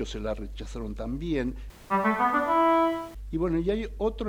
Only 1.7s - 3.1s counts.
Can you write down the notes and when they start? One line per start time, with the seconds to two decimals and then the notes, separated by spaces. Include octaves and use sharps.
1.91 G3
2.04 A3
2.20 B3
2.34 D4
2.47 E4